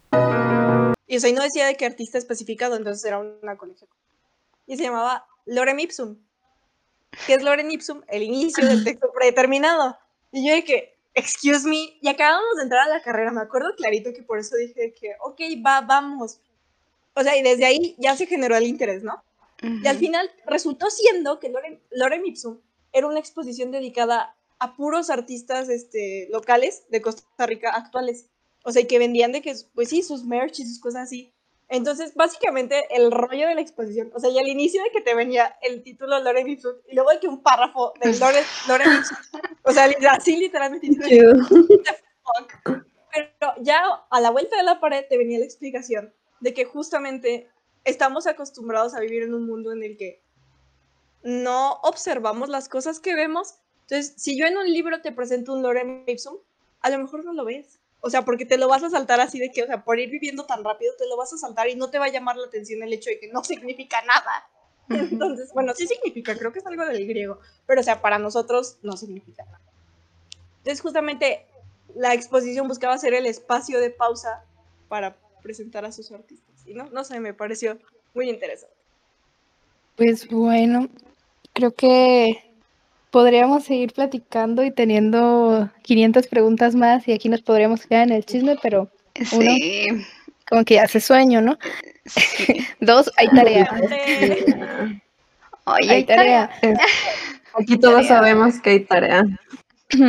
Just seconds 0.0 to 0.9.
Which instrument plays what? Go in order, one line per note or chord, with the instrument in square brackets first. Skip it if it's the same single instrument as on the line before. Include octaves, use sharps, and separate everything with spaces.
[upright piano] B2 B4 D#5
A#3
A#3
B2